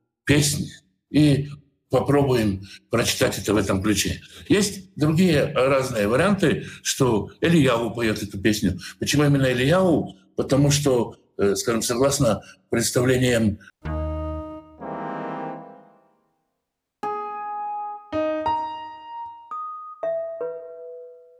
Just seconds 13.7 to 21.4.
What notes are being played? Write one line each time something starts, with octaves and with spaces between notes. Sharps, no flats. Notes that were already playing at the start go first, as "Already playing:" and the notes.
D#2 D#4
D#3 E3 G3 G#3 A#3 C4
G#4
D#4
A#5
D#6
E5
B4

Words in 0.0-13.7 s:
песню. И попробуем прочитать это в этом ключе. Есть другие разные варианты, что Ильяу поет эту песню. Почему именно Ильяу? Потому что, э, скажем, согласно представлениям